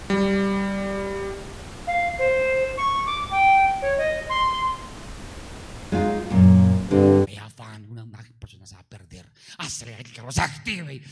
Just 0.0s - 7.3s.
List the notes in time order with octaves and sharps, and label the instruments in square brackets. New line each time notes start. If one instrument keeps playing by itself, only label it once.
[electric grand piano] G3
[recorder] F5
C5
C#6
D6
G5
C#5
D#5
C6
[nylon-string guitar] G#3 D#4 F4
F#2 A#2
[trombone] G2 [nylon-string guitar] D3 C4